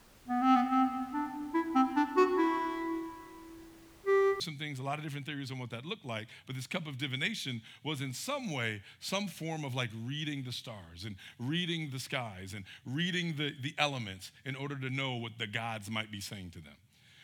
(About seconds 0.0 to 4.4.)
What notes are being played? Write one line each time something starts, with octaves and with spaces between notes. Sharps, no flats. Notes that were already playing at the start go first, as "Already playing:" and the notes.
B3
C4
B3
C4
D4
E4
C4
D4
F#4
E4
G4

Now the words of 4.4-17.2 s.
some things, a lot of different theories on what that looked like. But this cup of divination was in some way some form of like reading the stars and reading the skies and reading the, the elements in order to know what the gods might be saying to them.